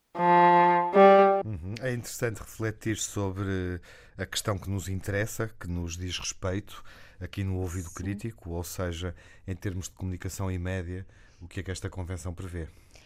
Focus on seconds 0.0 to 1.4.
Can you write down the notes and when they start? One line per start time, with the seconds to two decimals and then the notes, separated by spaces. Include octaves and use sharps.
0.19 F3
0.94 G3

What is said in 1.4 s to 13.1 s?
Uhum. É interessante refletir sobre a questão que nos interessa, que nos diz respeito, aqui no ouvido Sim. crítico, ou seja, em termos de comunicação e média, o que é que esta convenção prevê?